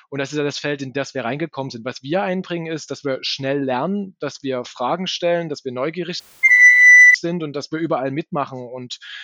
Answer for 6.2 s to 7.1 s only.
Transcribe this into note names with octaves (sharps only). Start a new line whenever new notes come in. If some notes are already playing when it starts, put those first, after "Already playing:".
C7
B6